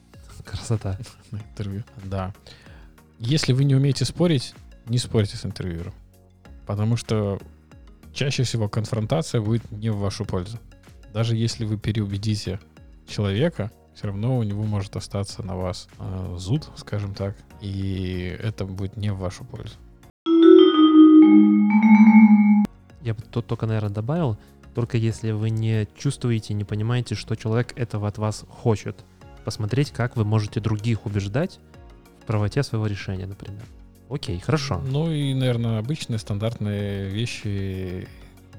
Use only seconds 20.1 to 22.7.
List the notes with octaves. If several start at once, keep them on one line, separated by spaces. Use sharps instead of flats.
E4
F#4
D#4
D#4
G#3
A3
G#3
A3
G#3